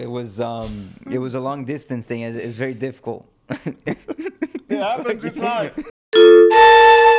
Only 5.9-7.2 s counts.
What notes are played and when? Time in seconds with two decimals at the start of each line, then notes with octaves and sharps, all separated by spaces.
6.13 F4 A4
6.53 A#4 A5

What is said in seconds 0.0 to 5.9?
It was um, it was a long distance thing. It's, it's very difficult. It happens. It's life.